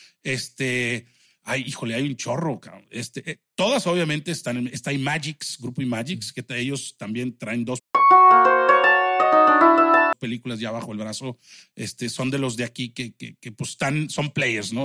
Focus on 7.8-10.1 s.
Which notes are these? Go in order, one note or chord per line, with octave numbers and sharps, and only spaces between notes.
C#6
F#4
A#3
C5
C#5
A5
D#5
D#4
D4
E4
E5
A5